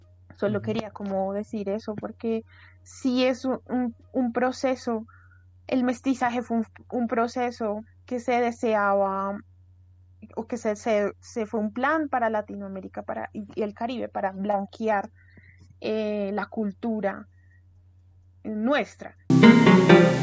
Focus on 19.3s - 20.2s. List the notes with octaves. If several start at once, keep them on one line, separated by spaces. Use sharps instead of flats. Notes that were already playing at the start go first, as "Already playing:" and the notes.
Already playing: C2 C3 E3
G#3 A#3
F#3 G#3
F3 G3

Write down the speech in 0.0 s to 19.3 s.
solo quería como decir eso, porque si es un, un, proceso, el mestizaje fue un proceso que se deseaba o que se, se, fue un plan para Latinoamérica para, y, el Caribe para blanquear eh, la cultura nuestra.